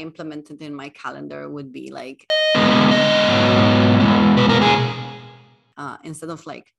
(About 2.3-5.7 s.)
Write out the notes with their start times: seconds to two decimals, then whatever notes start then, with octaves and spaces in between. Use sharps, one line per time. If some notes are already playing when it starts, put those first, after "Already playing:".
Already playing: D#5
2.55 D3 G#3 B3
2.91 D#5
3.28 G#2 F#3 B3
4.00 B2 G#3 B3
4.37 B4
4.49 A#4
4.61 G#4